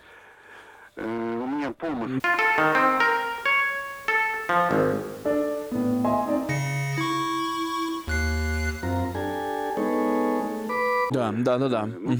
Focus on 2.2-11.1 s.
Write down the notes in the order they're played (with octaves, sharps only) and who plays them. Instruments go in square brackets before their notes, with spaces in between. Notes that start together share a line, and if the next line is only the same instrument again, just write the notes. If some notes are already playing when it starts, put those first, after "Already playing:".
[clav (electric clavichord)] F4
A4
D#3
C4
A#4
C#5
A4
F3
G#1
[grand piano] D4 A4
A2 B3
F4 D#5 E5 G#5 C6
C4 D#4 D5
[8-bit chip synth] C#3 A#6 C#7
E4 C#6
D#2 F#6 C7
[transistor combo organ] F#2 C4 F4 A#5
D4 G4 A4 G#5
G#3 B3 D#4 G#4 A4 C#5
A3
B4 B5 D6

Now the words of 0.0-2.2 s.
Э, у меня помыслы...